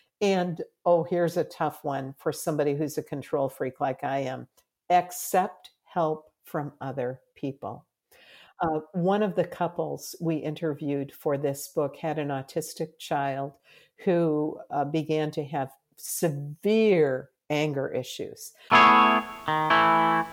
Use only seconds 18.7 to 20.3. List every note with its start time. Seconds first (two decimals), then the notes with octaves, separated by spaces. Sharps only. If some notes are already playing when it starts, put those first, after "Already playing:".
18.72 A3 B3 E4 G#4 C#5
19.48 D#3
19.70 E3 A3 E4